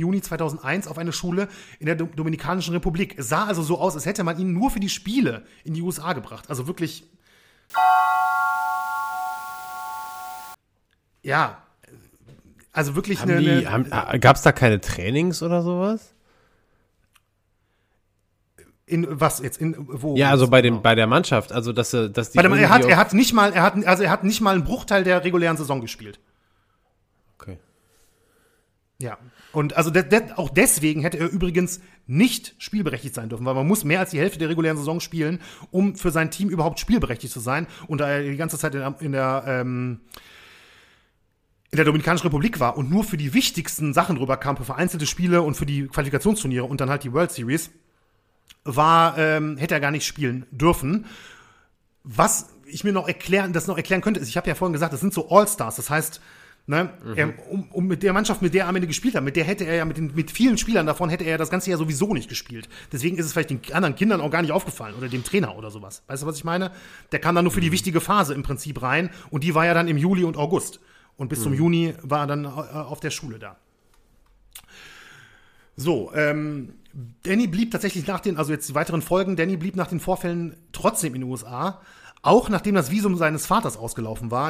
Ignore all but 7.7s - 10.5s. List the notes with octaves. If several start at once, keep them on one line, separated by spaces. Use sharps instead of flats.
F#5 A5 C#6 F6